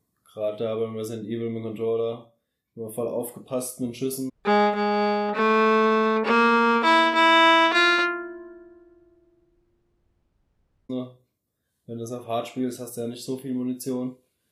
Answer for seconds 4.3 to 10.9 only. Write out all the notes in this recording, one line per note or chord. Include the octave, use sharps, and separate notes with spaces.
G#3
G#3
A3
A#3
E4
E4
F4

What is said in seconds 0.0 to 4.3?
gerade da beim Resident Evil mit dem Controller immer voll aufgepasst mit den Schüssen.